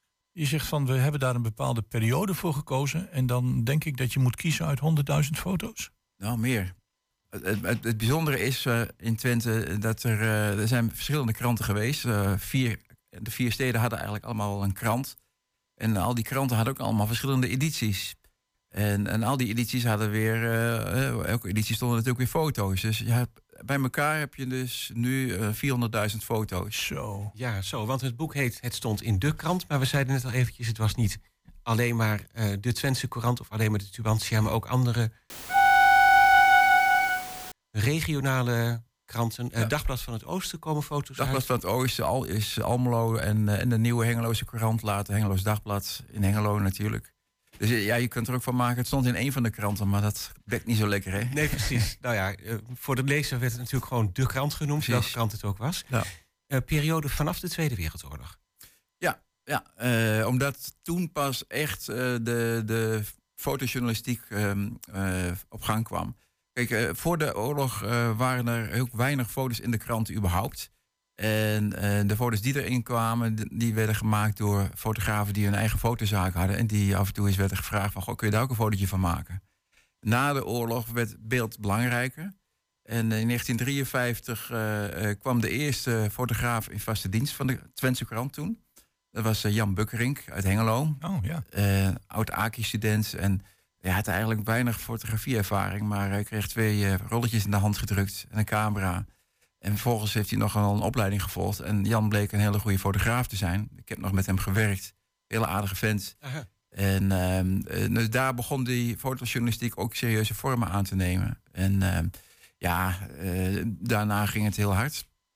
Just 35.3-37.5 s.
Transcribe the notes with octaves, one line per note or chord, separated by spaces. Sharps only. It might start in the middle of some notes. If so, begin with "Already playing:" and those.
F#5 G5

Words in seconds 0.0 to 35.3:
Je zegt van, we hebben daar een bepaalde periode voor gekozen. En dan denk ik dat je moet kiezen uit 100.000 foto's. Nou, meer. Het, bijzondere is eh, in Twente dat er, eh, er zijn verschillende kranten geweest. Eh, vier, de vier steden hadden eigenlijk allemaal een krant. En al die kranten hadden ook allemaal verschillende edities. En, en al die edities hadden weer, elke editie stonden natuurlijk weer foto's. Dus bij elkaar heb je dus nu eh, 400.000 foto's. Zo. Ja, zo, want het boek heet Het stond in de krant. Maar we zeiden net al eventjes, het was niet alleen maar de Twentse Courant... of alleen maar de Tubantia, maar ook andere